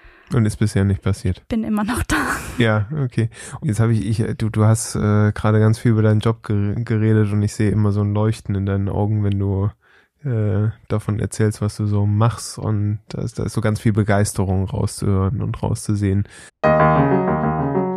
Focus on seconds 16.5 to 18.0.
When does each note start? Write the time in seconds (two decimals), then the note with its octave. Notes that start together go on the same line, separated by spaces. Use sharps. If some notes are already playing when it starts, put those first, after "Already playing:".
16.64 D#2 D#5
16.79 D#2
16.95 C#3
17.11 F#3
17.27 D#2
17.43 D#2
17.59 C#3
17.75 F#3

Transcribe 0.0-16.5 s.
Und ist bisher nicht passiert. Bin immer noch da. Ja, okay. Jetzt habe ich, ich, du, du hast äh, gerade ganz viel über deinen Job geredet und ich sehe immer so ein Leuchten in deinen Augen, wenn du äh, davon erzählst, was du so machst und da ist, da ist so ganz viel Begeisterung rauszuhören und rauszusehen.